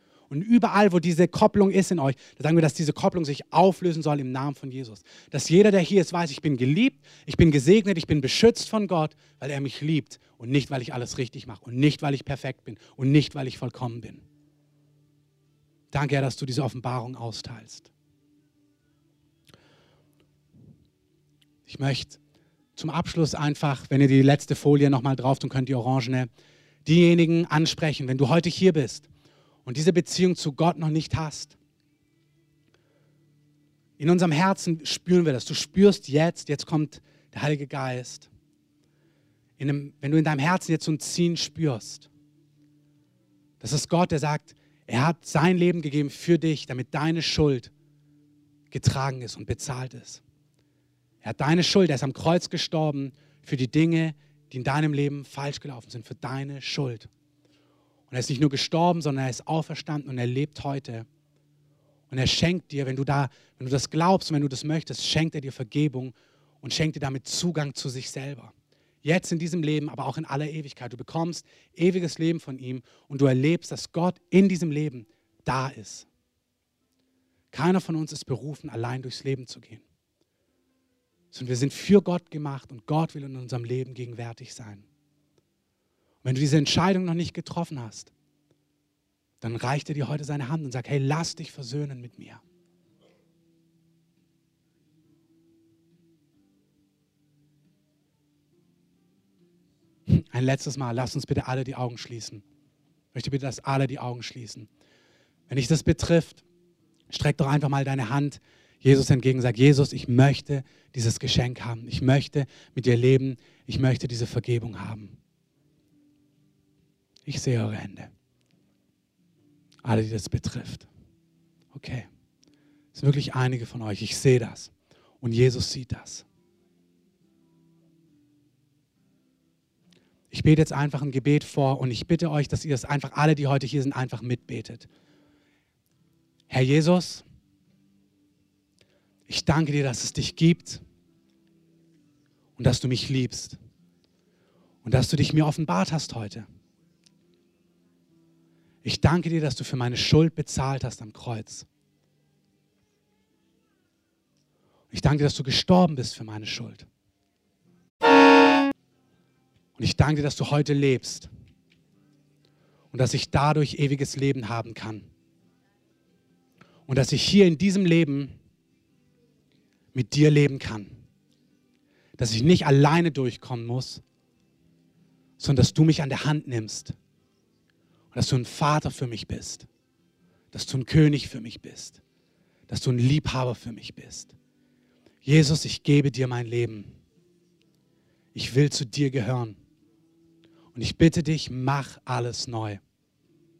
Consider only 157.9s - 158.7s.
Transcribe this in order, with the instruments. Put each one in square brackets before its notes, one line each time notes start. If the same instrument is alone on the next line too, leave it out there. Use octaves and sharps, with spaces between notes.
[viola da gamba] C#4 [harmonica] D#4 F#5 A5 [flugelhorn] A#4